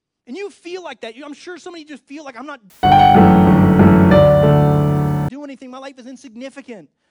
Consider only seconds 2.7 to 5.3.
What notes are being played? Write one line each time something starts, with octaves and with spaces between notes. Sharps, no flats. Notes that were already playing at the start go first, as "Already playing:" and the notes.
G1 F#5
G5
F#5
F#2 E3 A3
G1
F#2 E3 A3
D2 D5
D3 A3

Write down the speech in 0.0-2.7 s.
and you feel like that, I'm sure some of you just feel like I'm not